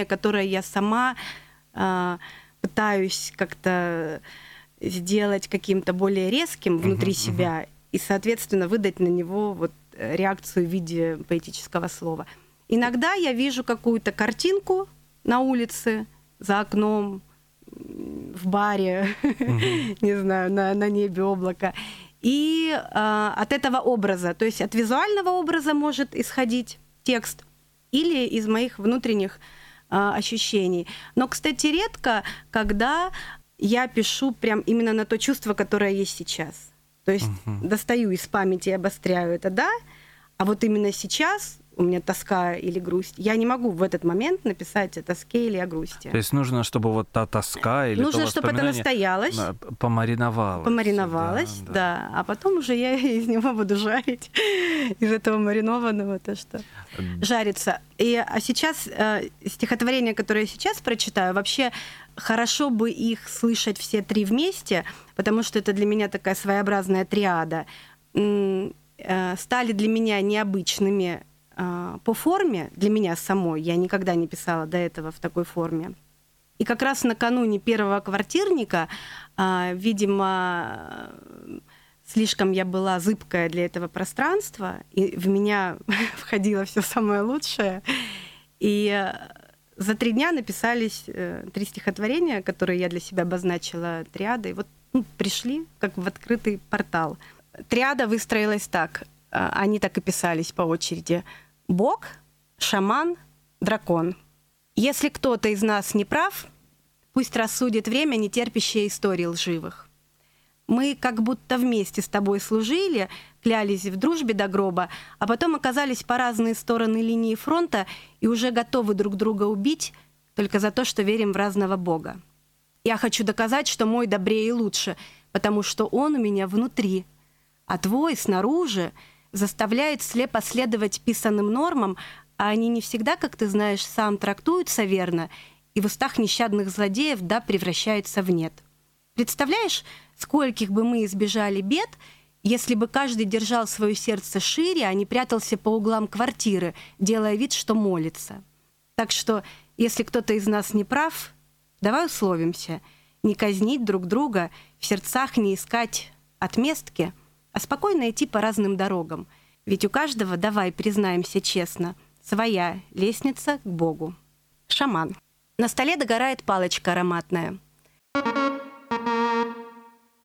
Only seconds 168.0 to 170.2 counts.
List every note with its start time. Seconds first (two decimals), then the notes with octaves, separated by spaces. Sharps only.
168.15 C#4
168.25 A#3
168.36 C#4
168.91 A#3
169.06 A#3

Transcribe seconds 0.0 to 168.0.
которое я сама э, пытаюсь как-то сделать каким-то более резким внутри Мгм, себя и, соответственно, выдать на него вот реакцию в виде поэтического слова. Иногда я вижу какую-то картинку на улице, за окном, в баре, не знаю, на, на небе облако. И э, от этого образа, то есть от визуального образа может исходить текст или из моих внутренних э, ощущений. Но, кстати, редко, когда я пишу прям именно на то чувство, которое есть сейчас. То есть Мгм. достаю из памяти и обостряю это, да, а вот именно сейчас у меня тоска или грусть. Я не могу в этот момент написать о тоске или о грусти. То есть нужно, чтобы вот та тоска или Нужно, то чтобы это настоялось. э, помариновалось. Помариновалась, да, А потом уже я из него буду жарить, из этого маринованного, то, что жарится. И а сейчас э, стихотворения, которые я сейчас прочитаю, вообще хорошо бы их слышать все три вместе, потому что это для меня такая своеобразная триада. Э, Стали для меня необычными по форме, для меня самой. Я никогда не писала до этого в такой форме. И как раз накануне первого квартирника, а, видимо, слишком я была зыбкая для этого пространства, и в меня входило все самое лучшее. И э, за три дня написались э, три стихотворения, которые я для себя обозначила триадой. Вот ну, пришли как в открытый портал. Триада выстроилась так. э, Они так и писались по очереди. Бог, шаман, дракон. Если кто-то из нас не прав, пусть рассудит время, не терпящее истории лживых. Мы как будто вместе с тобой служили, клялись в дружбе до гроба, а потом оказались по разные стороны линии фронта и уже готовы друг друга убить только за то, что верим в разного Бога. Я хочу доказать, что мой добрее и лучше, потому что он у меня внутри, а твой снаружи заставляет слепо следовать писанным нормам, а они не всегда, как ты знаешь, сам трактуются верно, и в устах нещадных злодеев да превращаются в нет. Представляешь, скольких бы мы избежали бед, если бы каждый держал свое сердце шире, а не прятался по углам квартиры, делая вид, что молится. Так что, если кто-то из нас не прав, давай условимся, не казнить друг друга, в сердцах не искать отместки, а спокойно идти по разным дорогам. Ведь у каждого, давай признаемся честно, своя лестница к Богу. Шаман. На столе догорает палочка ароматная.